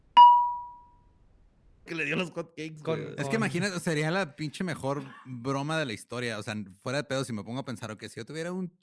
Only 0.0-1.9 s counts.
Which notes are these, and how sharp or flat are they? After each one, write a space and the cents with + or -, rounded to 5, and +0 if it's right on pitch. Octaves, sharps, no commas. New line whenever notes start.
B5 -35